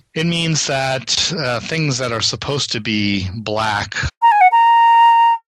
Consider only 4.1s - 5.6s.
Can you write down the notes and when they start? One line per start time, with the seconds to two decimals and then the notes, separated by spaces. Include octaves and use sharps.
4.22 A#5
4.31 G#5
4.41 F#5
4.51 A#5